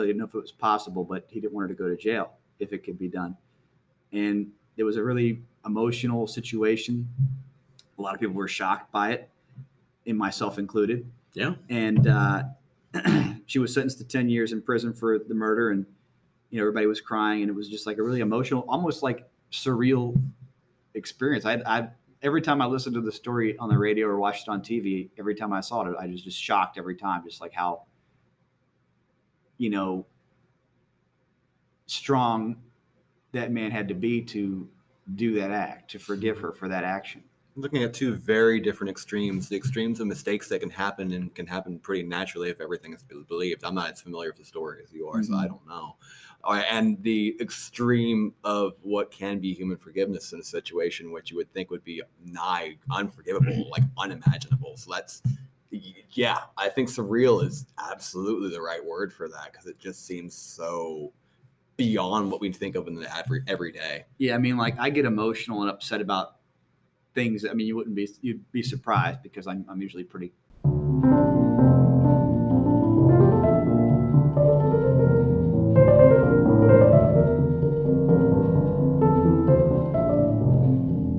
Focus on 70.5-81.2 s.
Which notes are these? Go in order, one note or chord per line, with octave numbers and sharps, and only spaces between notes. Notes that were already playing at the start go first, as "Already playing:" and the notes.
D2
C3
C4
A#1 D4
A#2
F1 C4
E2
A#1 D4
A#2
A#1 C4
D4
A2
E4
F1 E4
F4
E2 G4
A4
A#1 E5
A#2
D2
D3
G1 D5
A4
F2 A4
A#4
F1 C5
A#4
E2
A#4
A1
A2
D2 C5
D5
C3 C5
A#4
A#1 A#4
A2
A#4
E1 C5
D5
D2 E5
D5
E2 A#4
D3
G1 A#4
F2 A#4
A1 A#4
G2
G1
F2
E2 A4
E3
D2 C5
D3
A#1 E5
D5
A2
F1
F2
E1